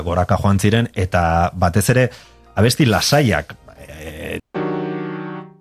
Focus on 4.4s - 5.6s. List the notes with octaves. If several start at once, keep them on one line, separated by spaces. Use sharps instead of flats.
D#3 F#3 D4 F#4 G4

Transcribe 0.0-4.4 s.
goraka joan ziren, eta batez ere, abesti lasaiak e,